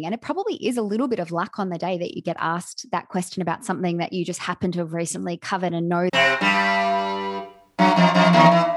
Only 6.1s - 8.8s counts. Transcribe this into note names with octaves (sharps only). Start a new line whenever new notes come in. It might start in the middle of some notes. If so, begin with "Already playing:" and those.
C3 C4
G2 G3
F#2 F#3
F2 F3
F2 F3
D#2 D#3
E3